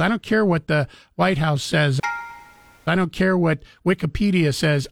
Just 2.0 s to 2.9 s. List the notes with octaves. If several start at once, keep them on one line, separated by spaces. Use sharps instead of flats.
G#5 A#5 F6 A#6 C7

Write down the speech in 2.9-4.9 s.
I don't care what Wikipedia says.